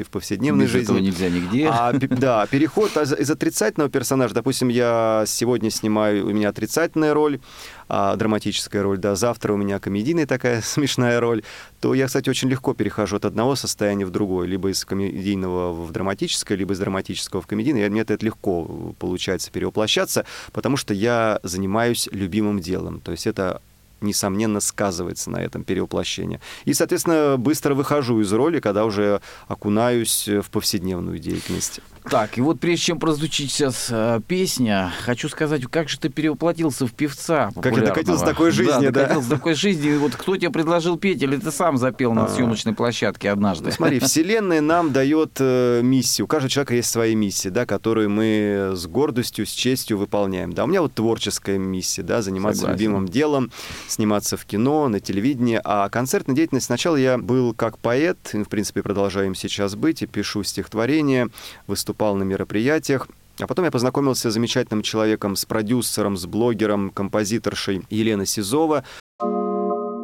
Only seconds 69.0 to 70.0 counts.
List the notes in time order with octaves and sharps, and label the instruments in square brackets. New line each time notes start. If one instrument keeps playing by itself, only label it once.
[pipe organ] G3 A#3 F4 G#4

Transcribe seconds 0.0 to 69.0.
в повседневной Без жизни. Этого нельзя нигде. А, да, переход из отрицательного персонажа, допустим, я сегодня снимаю, у меня отрицательная роль, а, драматическая роль, да, завтра у меня комедийная такая смешная роль, то я, кстати, очень легко перехожу от одного состояния в другое, либо из комедийного в драматическое, либо из драматического в комедийное. Мне это легко получается перевоплощаться, потому что я занимаюсь любимым делом. То есть это несомненно, сказывается на этом перевоплощении. И, соответственно, быстро выхожу из роли, когда уже окунаюсь в повседневную деятельность. Так, и вот прежде чем прозвучит сейчас э, песня, хочу сказать, как же ты перевоплотился в певца Как я докатился до такой жизни, да? Докатился до такой жизни. Вот кто тебе предложил петь, или ты сам запел на а. съемочной площадке однажды? Ну, смотри, Вселенная нам дает э, миссию. У каждого человека есть свои миссии, да, которые мы с гордостью, с честью выполняем. Да, у меня вот творческая миссия, да, заниматься Согласен. любимым делом, сниматься в кино, на телевидении. А концертная деятельность сначала я был как поэт, в принципе, продолжаю им сейчас быть, и пишу стихотворения, выступаю выступал на мероприятиях. А потом я познакомился с замечательным человеком, с продюсером, с блогером, композиторшей Еленой Сизова.